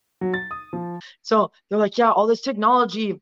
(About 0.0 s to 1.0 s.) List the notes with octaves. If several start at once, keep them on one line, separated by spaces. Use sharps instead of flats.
F#3
A6
D#6
F3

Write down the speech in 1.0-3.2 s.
So they're like yeah all this technology